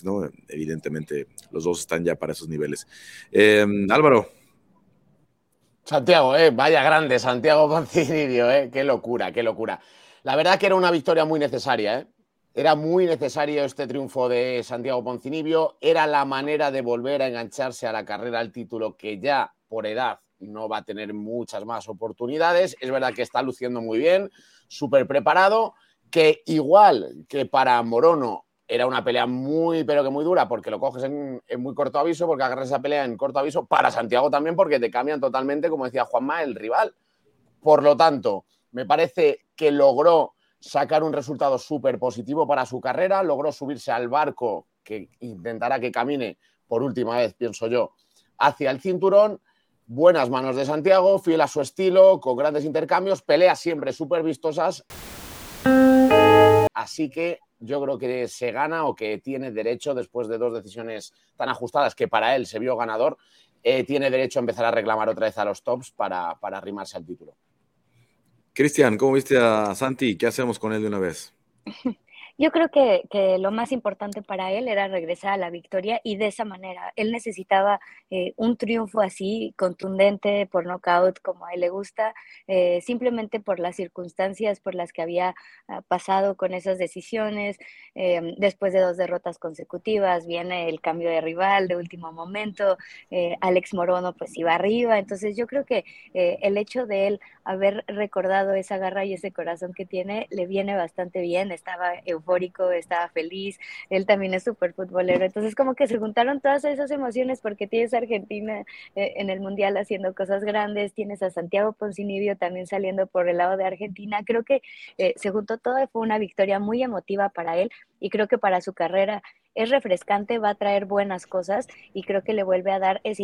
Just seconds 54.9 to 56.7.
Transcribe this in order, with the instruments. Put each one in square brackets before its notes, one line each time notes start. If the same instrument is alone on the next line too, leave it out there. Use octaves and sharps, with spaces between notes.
[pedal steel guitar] C4
[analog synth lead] G#2 [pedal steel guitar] G#4 [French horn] A4 [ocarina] D#5